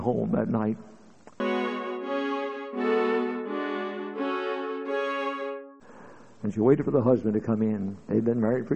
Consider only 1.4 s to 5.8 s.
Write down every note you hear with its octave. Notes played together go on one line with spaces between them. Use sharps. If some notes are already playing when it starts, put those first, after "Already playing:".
Already playing: G#3 B3 F#4 C#5
C#4 G#4 C#5
G#3 B3 F#4 A4
G#3 D4 F#4
C#4 F#4 A4
C#4 G#4 C#5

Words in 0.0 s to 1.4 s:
home that night.